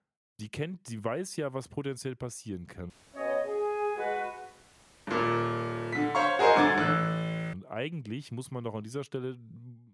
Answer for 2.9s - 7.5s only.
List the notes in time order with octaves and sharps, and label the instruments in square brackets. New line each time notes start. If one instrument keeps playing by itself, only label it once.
[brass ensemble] B2 C#4 C#5 D#5
G#4
G#3 F#4 B4
[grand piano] D#1 A#2
D3 B6
C5 C#5 F5 C#6
F#4 G#4 A#4 C5 D#5
C2 D3 D6 G#6 A6
A1 E6 F#6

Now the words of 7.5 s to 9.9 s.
Und eigentlich muss man doch an dieser Stelle,